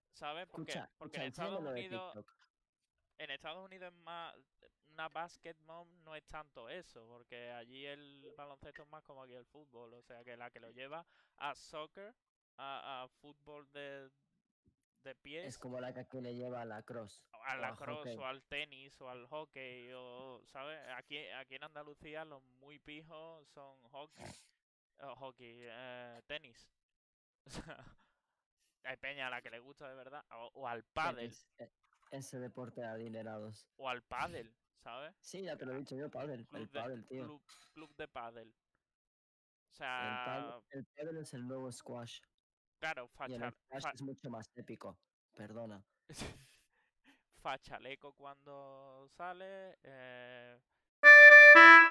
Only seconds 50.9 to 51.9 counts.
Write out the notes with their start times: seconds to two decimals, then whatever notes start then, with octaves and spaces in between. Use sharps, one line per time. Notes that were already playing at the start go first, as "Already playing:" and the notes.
51.05 D5
51.30 D5
51.56 E4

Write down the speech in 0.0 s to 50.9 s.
¿sabes? Porque, Escucha, porque escucha, en Estados Unidos. En Estados Unidos es más una basket mom no es tanto eso, porque allí el baloncesto es más como aquí el fútbol, o sea que la que lo lleva a soccer, a, a fútbol de, de pies, Es como la que aquí le lleva a la cross. a la cross o al tenis o al hockey o sabes aquí aquí en Andalucía los muy pijos son hockey o hockey eh, tenis. Hay peña a la que le gusta de verdad o, o al pádel. Tenis, e- Ese deporte de adinerados. o al pádel sabes Sí, ya te lo he dicho yo, pádel. El club de pádel, tío. club, club de pádel o El sea pádel, el pádel es el nuevo squash. claro Y el facha, squash fa- es mucho más épico. Perdona. fachaleco cuando sale eh,